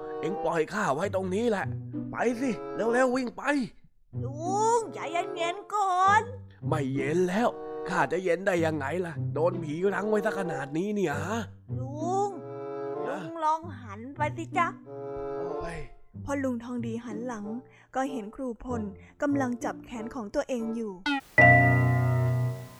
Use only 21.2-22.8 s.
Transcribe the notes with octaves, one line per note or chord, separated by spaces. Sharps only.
F#2 B2 D#5 F5 B6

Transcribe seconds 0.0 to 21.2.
เอ็งปล่อยข้าไว้ตรงนี้แหละไปสิ เร็วๆวิ่งไปลุงใจเย็นๆก่อนไม่เย็นแล้วข้าจะเย็นได้ยังไงล่ะ โดนผีรั้งไว้ซะขนาดนี้เนี่ยฮะลุงลุงลองหันไปสิจ๊ะโอ้ยพอลุงทองดีหันหลังก็เห็นครูพลกำลังจับแขนของตัวเองอยู่